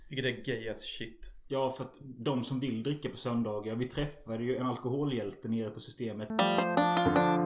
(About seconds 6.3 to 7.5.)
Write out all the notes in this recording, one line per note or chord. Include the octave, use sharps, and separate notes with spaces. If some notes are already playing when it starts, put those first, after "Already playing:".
Already playing: A3
F3 G3
C5
F3 D4
F4
D3
F3 D4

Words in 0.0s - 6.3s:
Vilket är gay as shit. Ja för att de som vill dricka på söndagar. Vi träffade ju en alkoholhjälte nere på systemet.